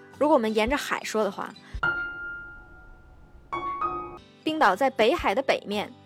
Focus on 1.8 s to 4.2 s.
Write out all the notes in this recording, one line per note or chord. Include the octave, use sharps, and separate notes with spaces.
F6
C#6
D#6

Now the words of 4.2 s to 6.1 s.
冰岛在北海的北面，